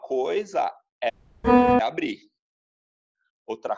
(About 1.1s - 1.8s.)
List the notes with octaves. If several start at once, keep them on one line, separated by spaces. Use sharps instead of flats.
B3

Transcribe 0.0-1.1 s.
coisa é